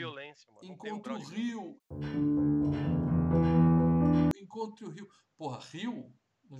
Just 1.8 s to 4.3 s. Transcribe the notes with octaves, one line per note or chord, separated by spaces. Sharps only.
D2
D3
D2
F#1
E2
E2
E3
E2
E3
D4